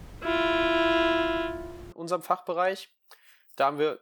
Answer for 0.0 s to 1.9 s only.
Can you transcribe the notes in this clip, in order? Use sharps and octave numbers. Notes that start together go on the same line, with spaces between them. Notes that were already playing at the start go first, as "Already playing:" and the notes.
E4 F4